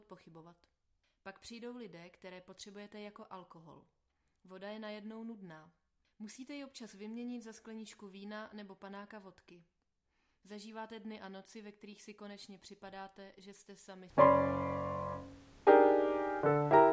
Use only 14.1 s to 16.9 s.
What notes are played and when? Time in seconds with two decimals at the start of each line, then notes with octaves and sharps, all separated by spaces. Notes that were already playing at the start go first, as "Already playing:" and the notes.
14.17 F#1 C#4 D5 B5 C6
15.67 D4 D#4 G4 G#4 A#4 G#5
16.43 D3 A4
16.71 E4 G4 A#4 A#5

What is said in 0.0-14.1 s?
pochybovat. Pak přijdou lidé, které potřebujete jako alkohol. Voda je najednou nudná. Musíte ji občas vyměnit za skleničku vína nebo panáka vodky. Zažíváte dny a noci, ve kterých si konečně připadáte, že jste sami